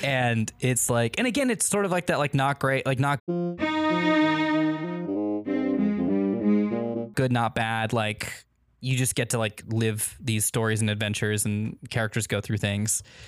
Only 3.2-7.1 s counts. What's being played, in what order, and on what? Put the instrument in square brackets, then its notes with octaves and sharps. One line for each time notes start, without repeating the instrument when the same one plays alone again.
[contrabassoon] F3
[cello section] D#4
[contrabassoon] F3
D#3
D#3
D#3
F3
G2
G#2
[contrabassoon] G2 [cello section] C4
[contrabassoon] G#2
G2
[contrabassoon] F2 [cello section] G#3
[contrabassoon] F2
[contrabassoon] G2 [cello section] G3
[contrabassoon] A#2
[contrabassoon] G#2 [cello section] G#3
[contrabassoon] A#2
A#2